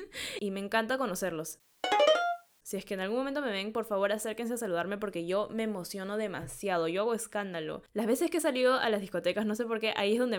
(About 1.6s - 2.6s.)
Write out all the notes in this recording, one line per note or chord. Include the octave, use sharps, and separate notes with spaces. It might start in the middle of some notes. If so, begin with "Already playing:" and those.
F#5
G#4
D5
D#5
F5